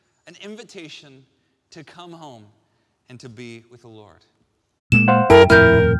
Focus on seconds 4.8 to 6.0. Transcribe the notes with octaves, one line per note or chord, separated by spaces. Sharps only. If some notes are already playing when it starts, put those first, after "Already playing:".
A#2 G#3 A#3 E7
C5 F5 F#5
F#2 E4 A4 A#4 G5
D#1 F2 A2 E4 A#4 F6 G6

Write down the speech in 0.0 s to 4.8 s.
an invitation to come home and to be with the Lord.